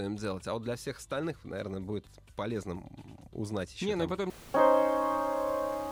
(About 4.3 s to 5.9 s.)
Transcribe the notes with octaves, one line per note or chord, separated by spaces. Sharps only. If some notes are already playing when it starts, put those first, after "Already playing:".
C#4 D#4 C5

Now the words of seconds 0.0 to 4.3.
им делать. А вот для всех остальных, наверное, будет полезно узнать еще. Не, там... ну и потом